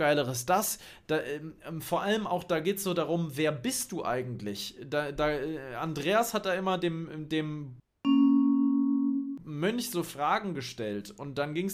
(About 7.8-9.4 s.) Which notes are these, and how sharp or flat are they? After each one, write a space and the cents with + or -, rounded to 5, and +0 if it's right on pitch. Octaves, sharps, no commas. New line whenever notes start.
A#3 +0 C#4 +0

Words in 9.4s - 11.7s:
Mönch so Fragen gestellt und dann ging es